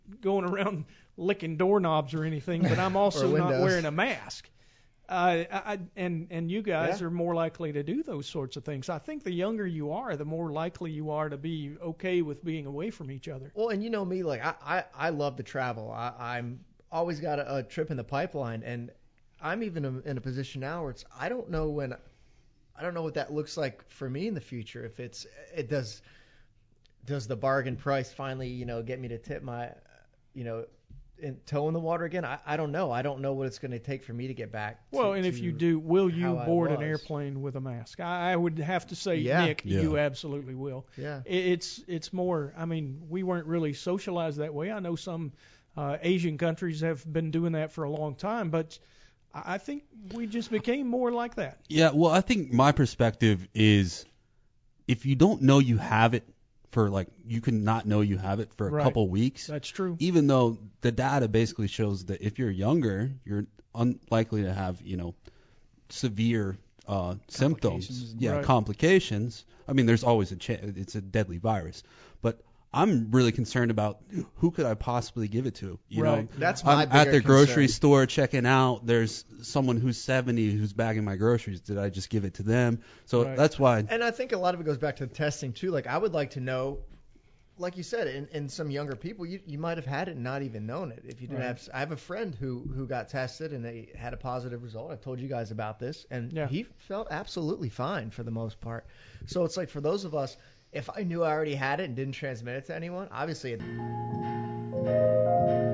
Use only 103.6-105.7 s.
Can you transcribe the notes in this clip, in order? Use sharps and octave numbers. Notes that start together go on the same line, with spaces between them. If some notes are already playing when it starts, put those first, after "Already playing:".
Already playing: A#2 F3 G#3
G#5
A#2 F3 G#3 G#5
A#2 F3 G#3 C5
D#5
C5
F5
A#2 F3 G#3 D#5